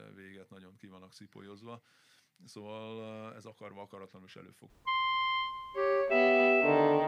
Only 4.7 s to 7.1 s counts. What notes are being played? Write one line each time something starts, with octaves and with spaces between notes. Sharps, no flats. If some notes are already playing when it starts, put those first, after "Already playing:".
C6
G4 C#5
B3 G4 E5
D3 D#3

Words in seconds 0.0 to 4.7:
véget nagyon ki vannak szipolyozva. Szóval ez akarva akaratlanul is elő fog